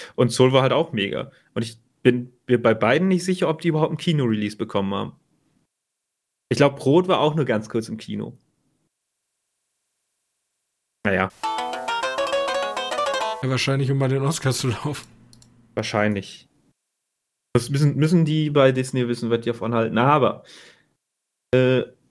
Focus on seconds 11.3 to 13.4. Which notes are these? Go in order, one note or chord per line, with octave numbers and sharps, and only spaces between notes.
E3 A4
B3
C3
G3 A#4
C3 C5
E3 C#5
C5
B3 C#5
B3 C5
C#5
G#3
B3 C5
B3 D#5
D5
G#3 C#5
C5
A3 B4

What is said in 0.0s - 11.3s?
Und Soul war halt auch mega. Und ich bin mir bei beiden nicht sicher, ob die überhaupt ein Kino-Release bekommen haben. Ich glaube, Brot war auch nur ganz kurz im Kino. Naja.